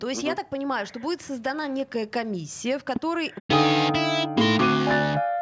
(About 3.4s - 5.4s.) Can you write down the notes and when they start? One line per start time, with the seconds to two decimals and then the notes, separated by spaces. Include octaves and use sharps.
3.50 D3 B3 D#4 F5 G5 G#5 D#6
3.95 E4
4.37 A2 A#3 C6
4.59 D3 A3 C4 F#4 D6 F#6 D#7
4.87 D5 G#5 F#6 A6
5.17 F5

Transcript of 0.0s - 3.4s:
То есть я Мгм. так понимаю, что будет создана некая комиссия, в которой